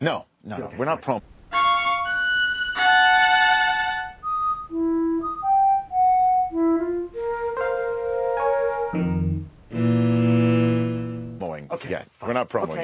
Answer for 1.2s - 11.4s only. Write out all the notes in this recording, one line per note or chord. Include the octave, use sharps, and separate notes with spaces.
F5 C#6
F#6
F#5 A5
D#6
E4
D#6
G5
F#5
E4
F4
A#4
A#4 C5 F5
A#4
C#5 G#5
F2 D#3
A#2 E3